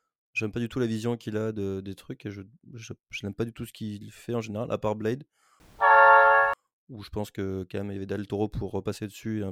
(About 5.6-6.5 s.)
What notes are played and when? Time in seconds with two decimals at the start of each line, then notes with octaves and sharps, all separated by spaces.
5.81 A4 C#5 F5 G5 A5 A#5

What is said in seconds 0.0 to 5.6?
j'aime pas du tout la vision qu'il a de, des trucs et je, n'aime pas du tout ce qu'il fait en général, à part Blade,